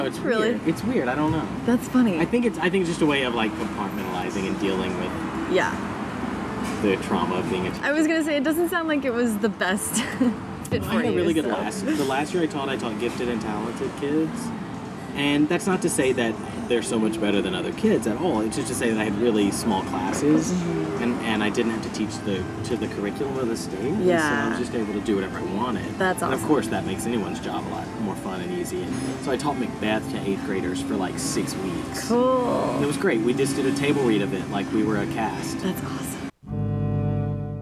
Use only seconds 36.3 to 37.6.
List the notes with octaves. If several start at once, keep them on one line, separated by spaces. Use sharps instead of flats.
G#1 D3